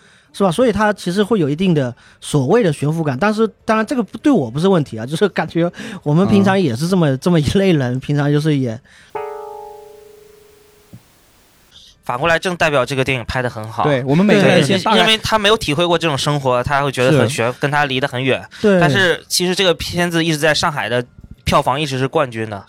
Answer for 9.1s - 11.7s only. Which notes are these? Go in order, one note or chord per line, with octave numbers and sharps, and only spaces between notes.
G#4 A4 D5 F#5 G#5 A#5